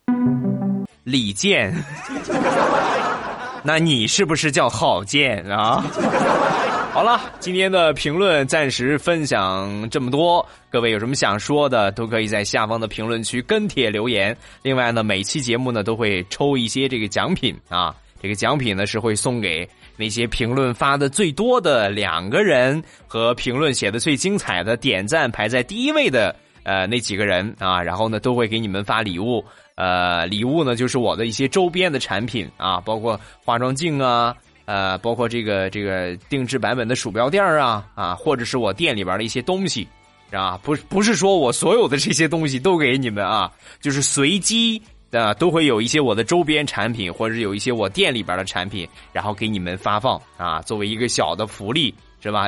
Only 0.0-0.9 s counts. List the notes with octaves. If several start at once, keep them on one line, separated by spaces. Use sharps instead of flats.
B3
C3
G3
G3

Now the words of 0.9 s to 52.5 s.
李健？那你是不是叫郝建啊？好了，今天的评论暂时分享这么多。各位有什么想说的，都可以在下方的评论区跟帖留言。另外呢，每期节目呢都会抽一些这个奖品啊，这个奖品呢是会送给那些评论发的最多的两个人 和评论写的最精彩的、点赞排在第一位的呃那几个人啊，然后呢都会给你们发礼物。呃，礼物呢，就是我的一些周边的产品啊，包括化妆镜啊，呃，包括这个这个定制版本的鼠标垫啊，啊，或者是我店里边的一些东西，啊，不不是说我所有的这些东西都给你们啊，就是随机的都会有一些我的周边产品，或者有一些我店里边的产品，然后给你们发放啊，作为一个小的福利，是吧？